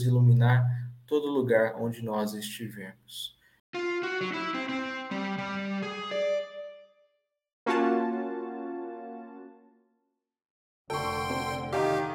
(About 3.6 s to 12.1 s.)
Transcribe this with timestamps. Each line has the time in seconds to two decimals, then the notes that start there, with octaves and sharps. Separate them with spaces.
3.74 F4
4.03 F#4
4.21 F#3
4.34 E4
4.54 C4
4.69 C4
5.11 G3
5.38 G3
5.82 G#4
6.11 D5
7.66 A#3 C#4 F4 F#4 A5
10.90 F1 D3 A4 G5 C6 C#6
11.30 C4 A4
11.73 D#3 G4 F5 G5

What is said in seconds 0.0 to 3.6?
iluminar todo lugar onde nós estivermos.